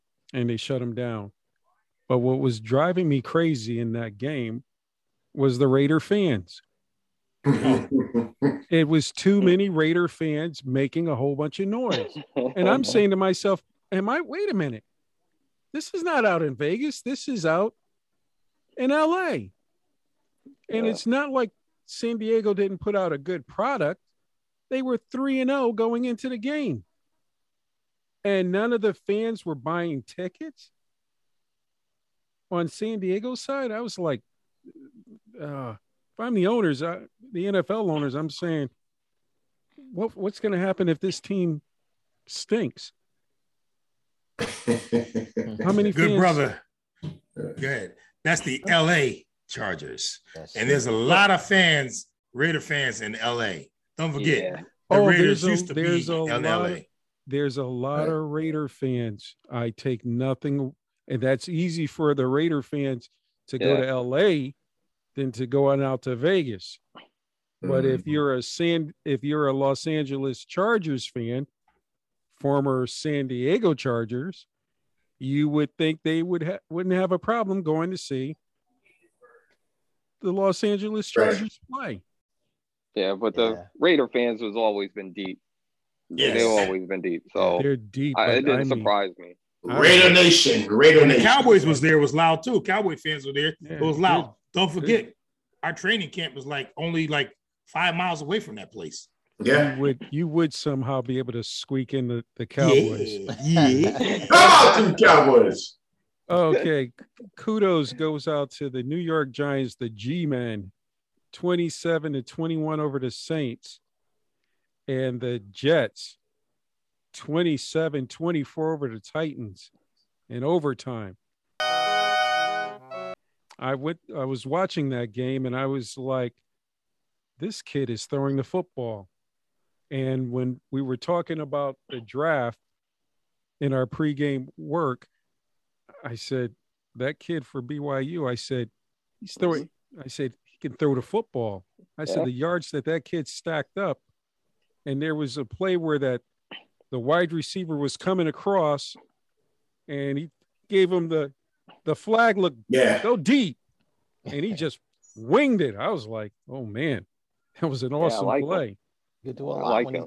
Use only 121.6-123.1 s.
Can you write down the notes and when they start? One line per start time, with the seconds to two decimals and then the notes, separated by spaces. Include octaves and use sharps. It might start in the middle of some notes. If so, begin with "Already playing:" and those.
Already playing: C3 D#5 F#5
121.69 E3
121.85 G#3
121.99 C3
122.15 C3
122.31 E3
122.46 G#3
122.60 C3
122.77 C3
122.92 F#3 C#5 E5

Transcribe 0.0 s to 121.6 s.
And they shut them down. But what was driving me crazy in that game was the Raider fans. it was too many Raider fans making a whole bunch of noise. And I'm saying to myself, am I, wait a minute, this is not out in Vegas. This is out in LA. And Yeah. it's not like San Diego didn't put out a good product. They were 3 and 0 going into the game. And none of the fans were buying tickets. On San Diego side, I was like, uh, if I'm the owners, I, the NFL owners, I'm saying, what what's going to happen if this team stinks? How many Good fans? brother. Good. That's the LA Chargers. Yes. And there's a lot of fans, Raider fans in LA. Don't forget, Yeah. the Oh, Raiders there's a- used to be in LA. of- There's a lot of Raider fans. I take nothing, and that's easy for the Raider fans to go to LA than to go on out to Vegas. But if mm-hmm. you're a San, if you're a Los Angeles Chargers fan, former San Diego Chargers, you would think they would ha- wouldn't have a problem going to see the Los Angeles Right. Chargers play. Yeah, but the Yeah. Raider fans has always been deep. Yes. They've always been deep. So They're deep. I, it didn't I mean, surprise me. Raider Nation, Raider When the Nation. Cowboys was there, was loud too. Cowboy fans were there. Yeah, it was loud. Don't forget, our training camp was like only like five miles away from that place. Yeah. you would you would somehow be able to squeak in the, the Cowboys. Yeah. yeah. Come on, to the Cowboys. Okay, kudos goes out to the New York Giants, the G Man, 27 to 21 over the Saints, and the Jets, 27-24 over the Titans in overtime.